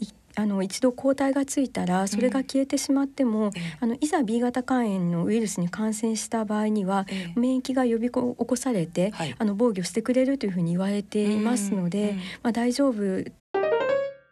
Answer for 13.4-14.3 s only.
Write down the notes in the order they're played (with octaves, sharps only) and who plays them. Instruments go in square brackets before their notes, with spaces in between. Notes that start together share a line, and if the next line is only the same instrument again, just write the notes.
[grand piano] G4
D#5
A#4
C5
C#5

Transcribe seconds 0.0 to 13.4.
あの一度抗体がついたらそれが消えてしまっても、うん、あのいざ B 型肝炎のウイルスに感染した場合には、免疫が呼び起こされて、はい、あの防御してくれるというふうに言われていますので、まあ、大丈夫